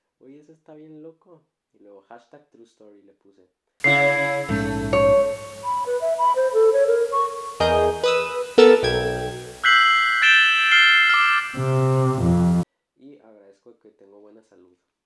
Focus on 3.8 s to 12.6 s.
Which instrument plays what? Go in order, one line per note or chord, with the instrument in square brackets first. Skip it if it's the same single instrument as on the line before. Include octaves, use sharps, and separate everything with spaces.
[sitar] C#3 E4 [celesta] C7
[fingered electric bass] A#1 G#2 C#4 [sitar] A3
[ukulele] C#5
[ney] B5
B4
E5
B5
C5
A4
C#5
A#4
C#6
[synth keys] E2 G#4 A#4 D#5 D#6 G6
B4 D#6 E6
B3 A4 A#4 E6 A6
B1 G5 G#6
[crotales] E6 F#6 G6 B6 C7 F#7
G6 A6 D7 E7 G7
F6 C7 G7
D6 F6
[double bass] C3
F2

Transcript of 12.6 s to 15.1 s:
Y agradezco que tengo buena salud.